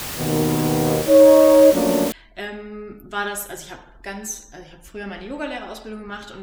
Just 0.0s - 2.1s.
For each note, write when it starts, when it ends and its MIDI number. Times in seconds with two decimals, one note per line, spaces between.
0.19 1.01 39
0.19 1.01 47
0.19 1.01 51
1.07 1.72 63
1.07 1.72 73
1.72 2.08 53
1.72 2.08 54
1.72 2.08 57
1.72 2.08 58
1.72 2.08 61
1.72 2.08 62